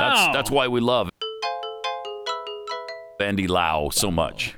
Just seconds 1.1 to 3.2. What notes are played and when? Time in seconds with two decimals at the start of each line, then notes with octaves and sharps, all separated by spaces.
1.22 A4
1.42 C5 F5 G#5 C6
1.63 A4
1.84 C5 F5 G#5 C6
2.05 G#4
2.26 B4 E5 B5 E6
2.47 G#4
2.67 B4 E5 B5 E6
2.88 E5